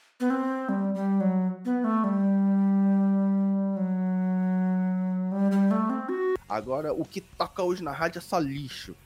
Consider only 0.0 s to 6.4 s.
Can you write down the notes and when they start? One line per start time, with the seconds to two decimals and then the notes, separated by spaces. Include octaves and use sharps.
0.20 B3
0.30 C4
0.69 G3
0.95 G3
1.20 F#3
1.65 B3
1.84 A3
2.04 G3
3.77 F#3
5.32 G3
5.52 G3
5.71 A3
5.90 C4
6.09 F#4